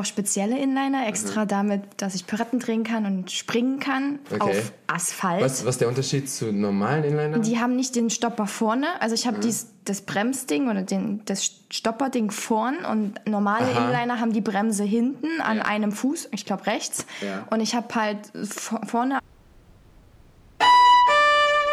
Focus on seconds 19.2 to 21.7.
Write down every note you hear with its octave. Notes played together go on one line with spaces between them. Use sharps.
B5
D5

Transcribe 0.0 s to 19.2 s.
auch spezielle Inliner, extra damit, dass ich Pirouetten drehen kann und springen kann Okay. auf Asphalt. was, was ist der Unterschied zu normalen Inlinern? Die haben nicht den Stopper vorne, also ich habe Mhm. dies, das Bremsding oder den, das Stopperding vorn und normale Aha. Inliner haben die Bremse hinten an Ja. einem Fuß, ich glaube rechts. Ja. Und ich habe halt vorne